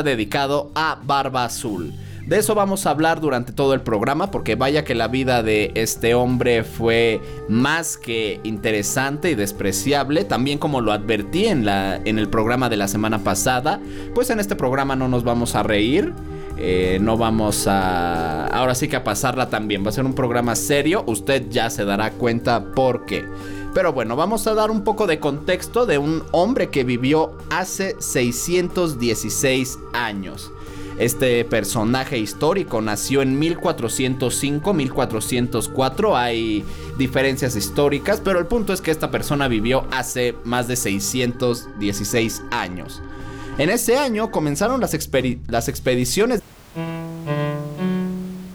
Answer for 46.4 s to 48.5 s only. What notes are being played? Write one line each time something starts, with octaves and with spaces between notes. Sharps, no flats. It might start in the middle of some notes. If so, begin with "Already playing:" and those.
E3
D3
F#3